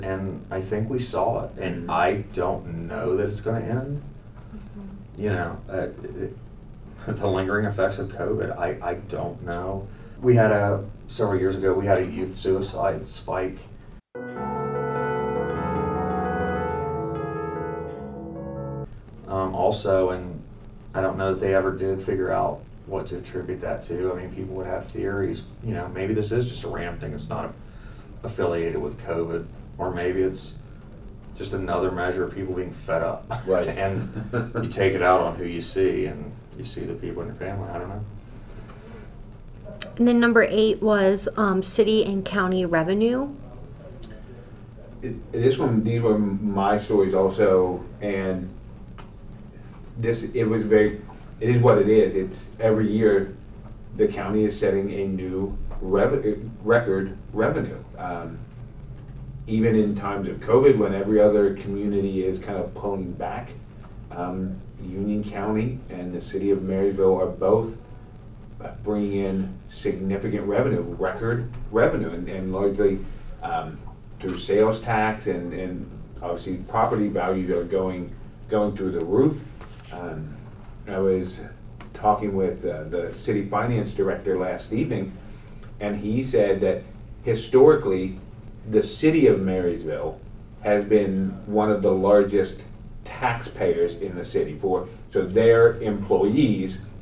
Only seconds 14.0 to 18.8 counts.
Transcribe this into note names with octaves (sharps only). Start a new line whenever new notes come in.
B2 B4
C#2 A4
C#2 A4
B2 B4
A4
B2 B4
C#2 B4
E2 B4
G#4
F#1 A4
D#3 G#4
F#1 F#4
G#4
E2
B4
F#1 B4
G#4
C#3 A4
D#2
E3
D#2 G#4
C#3 A4
D#2 B4
C#3
C#2
E3
C#2 C#5
C#3 A4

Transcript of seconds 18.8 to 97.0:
um, also, and I don't know that they ever did figure out what to attribute that to. I mean, people would have theories. You know, maybe this is just a random thing. It's not affiliated with COVID, or maybe it's just another measure of people being fed up. Right. and you take it out on who you see, and you see the people in your family. I don't know. And then number eight was um, city and county revenue. It- this one, these were my stories also, and this, it was very, it is what it is. It's every year, the county is setting a new rev- record revenue. Um, even in times of COVID, when every other community is kind of pulling back, um, Union County and the city of Marysville are both bringing in significant revenue, record revenue, and, and largely um, through sales tax and, and obviously property values are going going through the roof. Um, I was talking with uh, the city finance director last evening, and he said that historically, the city of Marysville has been one of the largest taxpayers in the city for so their employees